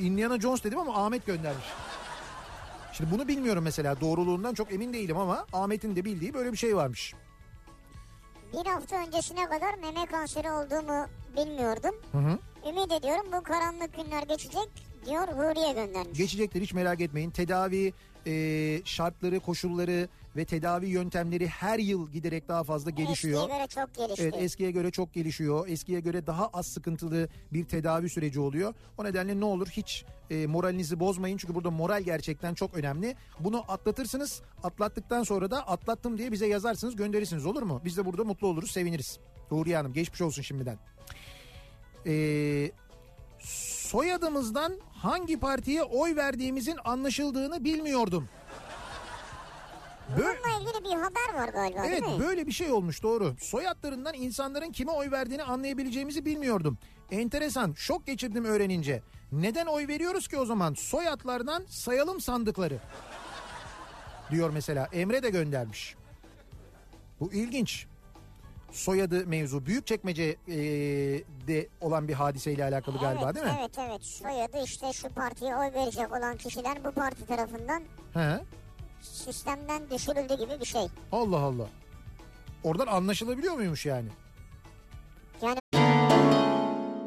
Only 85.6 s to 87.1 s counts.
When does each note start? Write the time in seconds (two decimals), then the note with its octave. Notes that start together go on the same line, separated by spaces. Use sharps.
85.73 D3 A#3 B3 D4
86.10 G#3 A3 C#4 F4
86.31 D#5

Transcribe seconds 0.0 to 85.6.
Indiana Jones dedim ama Ahmet göndermiş. Şimdi bunu bilmiyorum mesela doğruluğundan çok emin değilim ama Ahmet'in de bildiği böyle bir şey varmış. Bir hafta öncesine kadar meme kanseri olduğumu bilmiyordum. Hı hı. Ümit ediyorum bu karanlık günler geçecek diyor Huriye göndermiş. Geçecektir hiç merak etmeyin. Tedavi e, şartları, koşulları ve tedavi yöntemleri her yıl giderek daha fazla gelişiyor. Eskiye göre çok gelişti. Evet eskiye göre çok gelişiyor. Eskiye göre daha az sıkıntılı bir tedavi süreci oluyor. O nedenle ne olur hiç e, moralinizi bozmayın. Çünkü burada moral gerçekten çok önemli. Bunu atlatırsınız. Atlattıktan sonra da atlattım diye bize yazarsınız gönderirsiniz olur mu? Biz de burada mutlu oluruz seviniriz. Huriye Hanım geçmiş olsun şimdiden. Eee soyadımızdan hangi partiye oy verdiğimizin anlaşıldığını bilmiyordum. Bö- Bununla ilgili bir haber var galiba evet değil mi? böyle bir şey olmuş doğru. Soyadlarından insanların kime oy verdiğini anlayabileceğimizi bilmiyordum. Enteresan şok geçirdim öğrenince. Neden oy veriyoruz ki o zaman? Soyadlardan sayalım sandıkları. Diyor mesela Emre de göndermiş. Bu ilginç. Soyadı mevzu Büyükçekmece'de olan bir hadiseyle alakalı galiba evet, değil mi? Evet evet soyadı işte şu partiye oy verecek olan kişiler bu parti tarafından He. Sistemden düşürüldü gibi bir şey. Allah Allah. Oradan anlaşılabiliyor muymuş yani? Yani